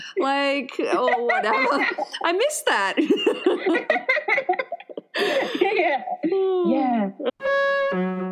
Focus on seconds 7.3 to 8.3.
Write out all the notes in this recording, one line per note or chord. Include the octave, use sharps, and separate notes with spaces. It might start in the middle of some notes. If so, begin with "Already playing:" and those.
C#5
F#3